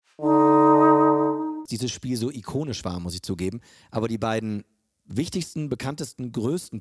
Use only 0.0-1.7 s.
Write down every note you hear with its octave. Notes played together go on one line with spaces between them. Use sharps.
D3 D#4